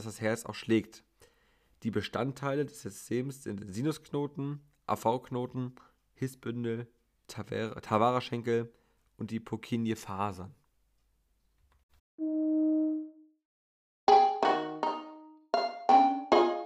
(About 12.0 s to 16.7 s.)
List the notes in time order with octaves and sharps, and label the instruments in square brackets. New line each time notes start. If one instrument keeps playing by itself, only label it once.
[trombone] D#4
[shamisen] G#4 G5
D#3 F#4
D#4
F5
C#4 D4 G5
F4 G#4 D#5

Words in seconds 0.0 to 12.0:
das Herz auch schlägt. Die Bestandteile des Systems sind Sinusknoten, AV-Knoten, Hissbündel, Tavara-Schenkel und die Purkinje-Fasern.